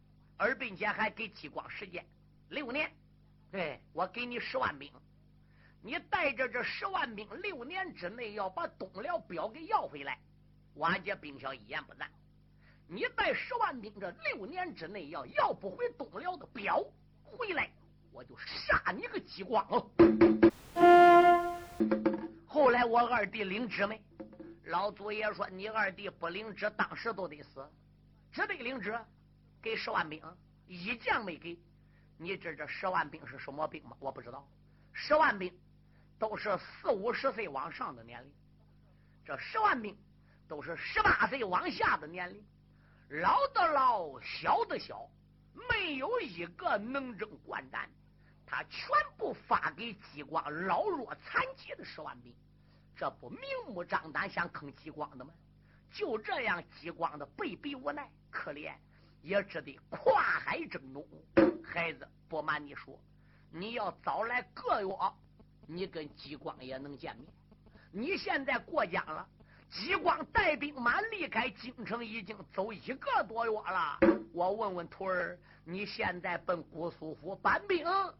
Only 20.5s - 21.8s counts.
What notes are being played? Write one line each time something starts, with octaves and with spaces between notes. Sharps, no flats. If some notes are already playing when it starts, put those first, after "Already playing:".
F4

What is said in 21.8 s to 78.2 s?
后来我二弟领旨没？老祖爷说你二弟不领旨，当时都得死。只得领旨，给十万兵，一将没给。你知这十万兵是什么兵吗？我不知道。十万兵都是四五十岁往上的年龄，这十万兵都是十八岁往下的年龄，老的老，小的小，没有一个能征惯战。他全部发给激光老弱残疾的十万兵，这不明目张胆想坑激光的吗？就这样，激光的被逼无奈，可怜也只得跨海征东。孩子，不瞒你说，你要早来个月，你跟激光也能见面。你现在过江了，激光带兵马离开京城，已经走一个多月了。我问问徒儿，你现在奔姑苏府搬兵？